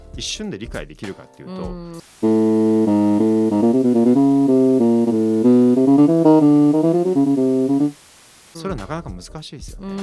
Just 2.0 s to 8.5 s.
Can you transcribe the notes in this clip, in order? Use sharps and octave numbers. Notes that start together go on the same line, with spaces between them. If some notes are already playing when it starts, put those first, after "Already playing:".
A2
G#2
A2
G#2
A#2
C3
B2
A#2
B2
C#3
C3
A#2
A#2
A2
B2
C3
C#3
D3
E3
D#3
D3
D#3
E3
F3
F#3
C#3
C#3
C3
C#3
D3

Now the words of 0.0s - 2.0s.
一瞬で理解できるかっていうと、うん。